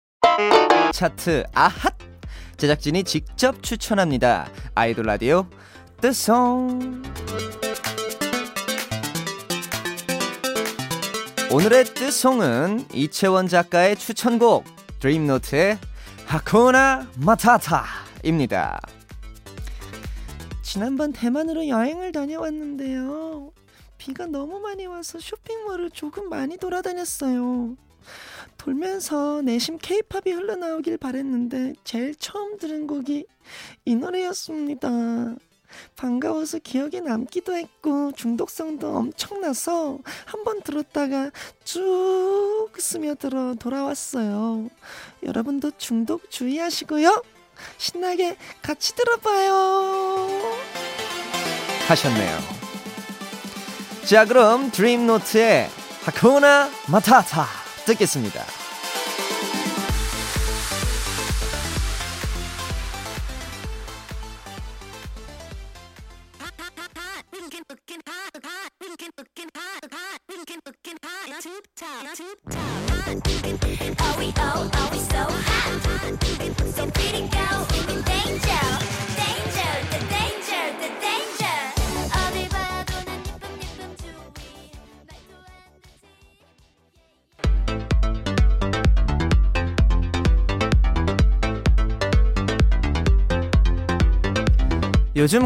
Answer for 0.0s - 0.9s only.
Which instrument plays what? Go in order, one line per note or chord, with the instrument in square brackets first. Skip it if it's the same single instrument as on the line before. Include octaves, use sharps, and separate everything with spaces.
[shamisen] D#5 F5 [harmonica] B5 C6 E6
[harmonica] G#3
[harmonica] D#4 F#4 [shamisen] F4 A4 D5
[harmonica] D#3 E3 G#5 [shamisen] F4 D5 F#5